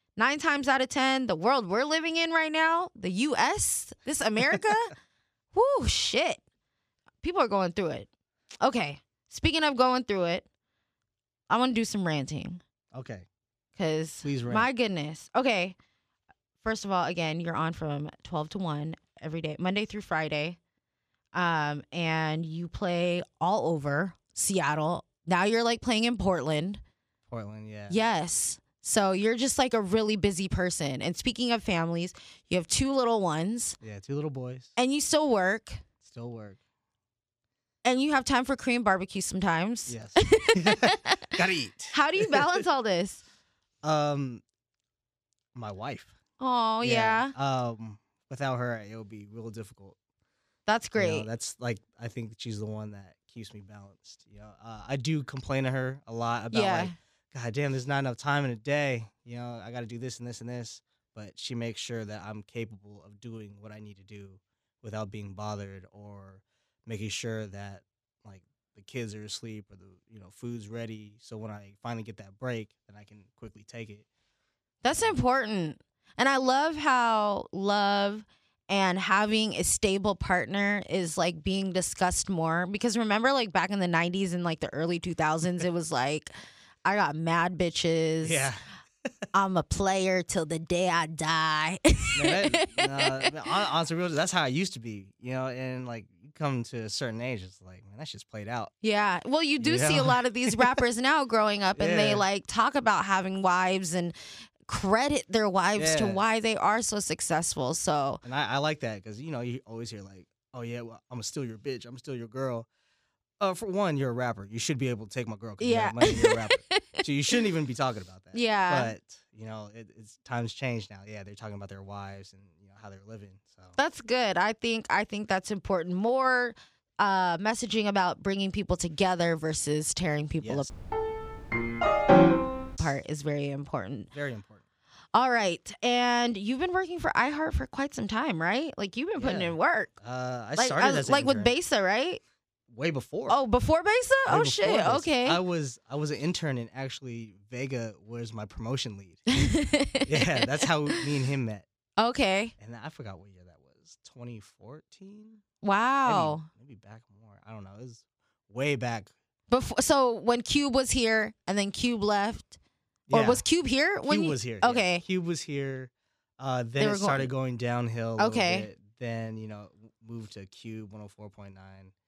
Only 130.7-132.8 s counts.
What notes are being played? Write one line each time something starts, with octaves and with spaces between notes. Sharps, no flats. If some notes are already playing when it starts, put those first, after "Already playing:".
A4
A#2 C7
G#4 D5 D#5 F5
E2 F#3 C4 C#4 G5
C4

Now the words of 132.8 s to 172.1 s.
apart is very important. Very important. All right, and you've been working for iHeart for quite some time, right? Like you've been putting Yeah. in work. Uh, I like started as- as like with Besa, right? Way before. Oh, before Besa? Way Oh before shit. this. Okay. I was I was an intern and actually Vega was my promotion lead. yeah, that's how me and him met. okay. And I forgot what year that was. 2014? Wow. Maybe, maybe back more. I don't know. It was way back. Before, so when KUBE was here and then KUBE left, or was KUBE here when KUBE was here. yeah. Okay. KUBE was here. Uh, then it started going downhill. a little Okay. bit. Then you know moved to KUBE 104.9,